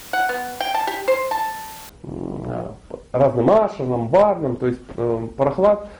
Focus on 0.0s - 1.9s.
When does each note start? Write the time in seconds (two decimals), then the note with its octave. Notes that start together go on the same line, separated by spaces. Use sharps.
0.13 F#5
0.29 B3
0.60 G5
0.74 A5
0.87 G4
1.08 C5
1.31 A5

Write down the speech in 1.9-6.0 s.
э, разным ашинам, варнам, то есть э, Парахлад